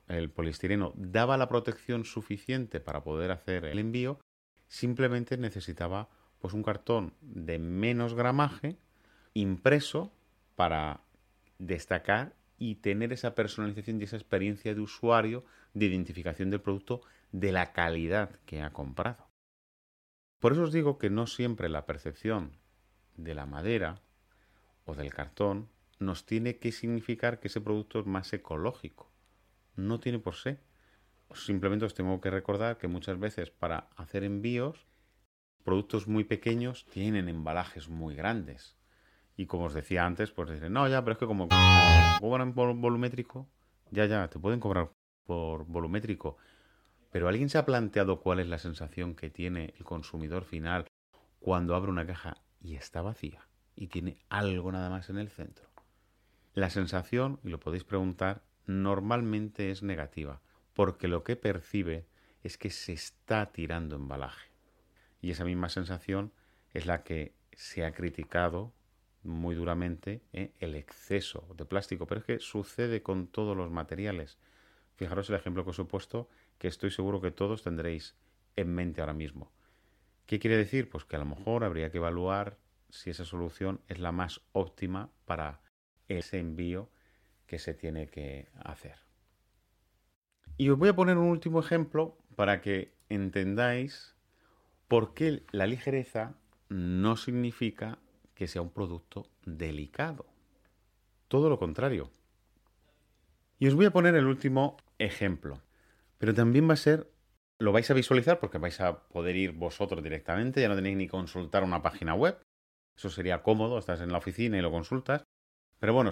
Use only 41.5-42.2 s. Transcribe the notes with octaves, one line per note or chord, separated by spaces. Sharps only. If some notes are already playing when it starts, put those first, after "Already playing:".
Already playing: F#2 G#4
F2
E2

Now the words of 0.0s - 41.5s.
el poliestireno, daba la protección suficiente para poder hacer el envío, simplemente necesitaba pues un cartón de menos gramaje impreso para destacar y tener esa personalización y esa experiencia de usuario de identificación del producto de la calidad que ha comprado. Por eso os digo que no siempre la percepción de la madera o del cartón nos tiene que significar que ese producto es más ecológico no tiene por sí. Simplemente os tengo que recordar que muchas veces para hacer envíos, productos muy pequeños tienen embalajes muy grandes. Y como os decía antes, pues dicen, no, ya, pero es que como